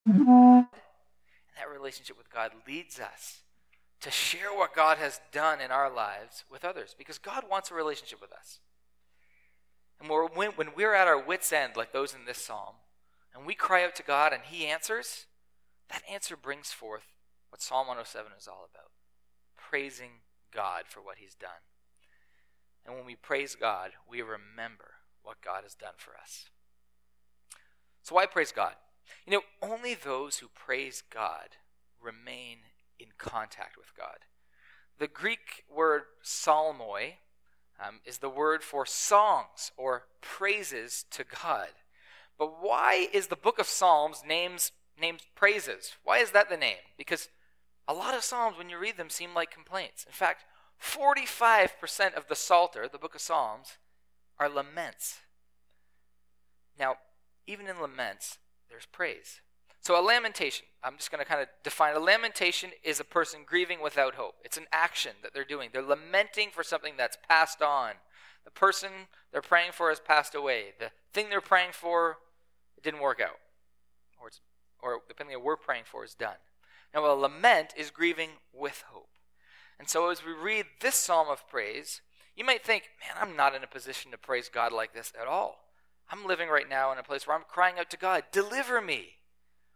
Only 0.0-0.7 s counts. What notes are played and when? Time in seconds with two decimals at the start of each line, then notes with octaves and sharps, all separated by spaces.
0.06 A3
0.12 F#3
0.19 D4
0.25 B3